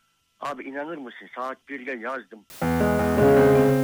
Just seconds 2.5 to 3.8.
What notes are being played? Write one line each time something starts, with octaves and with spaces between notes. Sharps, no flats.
E2
G#3
E2
C#3 G#3
C4
C4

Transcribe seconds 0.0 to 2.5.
Abi inanır mısın saat 1'de yazdım.